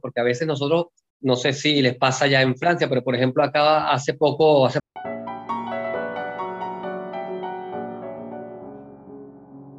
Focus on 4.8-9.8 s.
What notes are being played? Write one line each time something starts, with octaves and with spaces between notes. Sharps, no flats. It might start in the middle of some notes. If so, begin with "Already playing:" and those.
F#5
A#1 C#5 E5
G5 B5
A#2 A#5 C#6
F#5
C#5 E5
E5
A#1 B4 D5
D5 F#5
F#3 A#5 C#6
F#5 A#5
F#3 D5 F#5
E5 G5
F#3
F#5 A#5
A#1 D5 F#5
C#5 E5
A#1
D5 F#5
C#2
C#2
C#3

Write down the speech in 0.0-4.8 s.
Porque a veces nosotros, no sé si les pasa ya en Francia, pero por ejemplo acá hace poco, hace